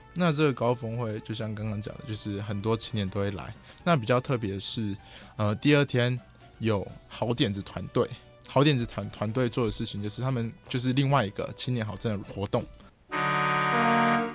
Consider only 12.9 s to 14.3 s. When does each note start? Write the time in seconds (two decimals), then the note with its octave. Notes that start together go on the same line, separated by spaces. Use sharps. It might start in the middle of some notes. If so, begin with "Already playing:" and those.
13.11 D3 F#3 D#4
13.73 A#3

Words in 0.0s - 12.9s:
那这个高峰会就像刚刚讲的，就是很多青年都会来。那比较特别的是，呃，第二天有好点子团队，好点子团团队做的事情，就是他们就是另外一个青年好证的活动。